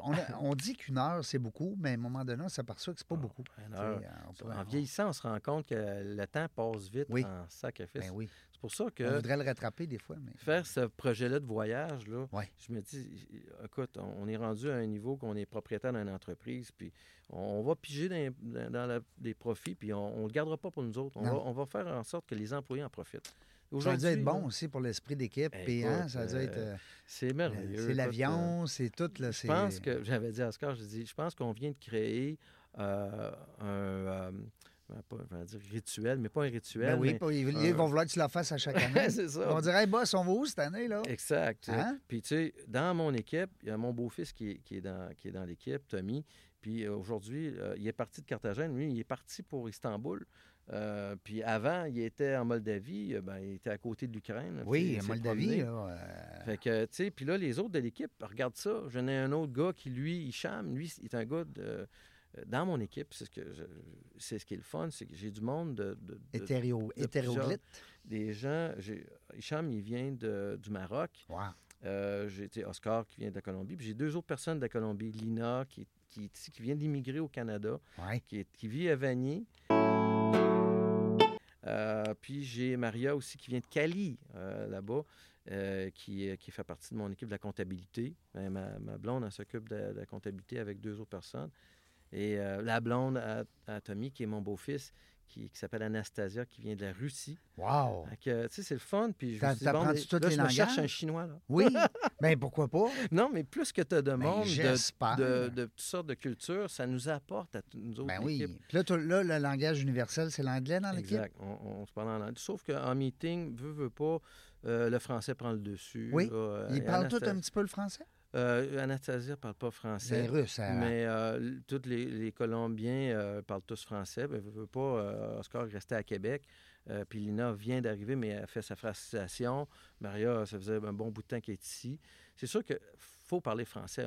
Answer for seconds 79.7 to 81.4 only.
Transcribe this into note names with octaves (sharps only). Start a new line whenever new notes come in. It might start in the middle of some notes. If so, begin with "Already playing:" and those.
Already playing: A2 F#3 A3 C#4 E4
A2 F#3 A3
A4